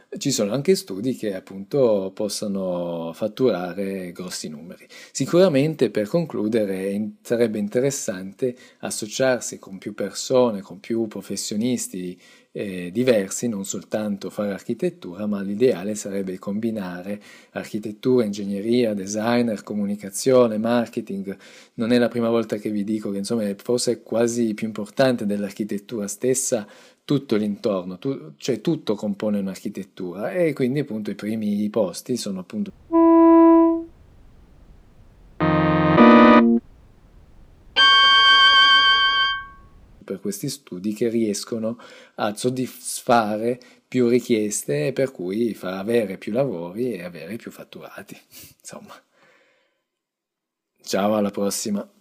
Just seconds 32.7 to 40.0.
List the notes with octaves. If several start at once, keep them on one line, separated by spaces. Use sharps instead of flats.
E4
F2 D#3
A#3 B3 D4 D#4 F4
C#6 G6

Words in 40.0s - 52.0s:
per questi studi che riescono a soddisfare più richieste e per cui far avere più lavori e avere più fatturati. Insomma. Ciao, alla prossima.